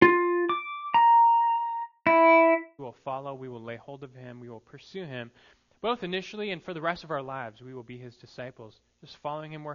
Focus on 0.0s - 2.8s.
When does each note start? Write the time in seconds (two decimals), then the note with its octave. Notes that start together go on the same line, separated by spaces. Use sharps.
0.02 F4
0.49 D6
0.94 A#5
2.07 E4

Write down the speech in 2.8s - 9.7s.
will follow. We will lay hold of him. We will pursue him, both initially and for the rest of our lives. We will be his disciples, just following him where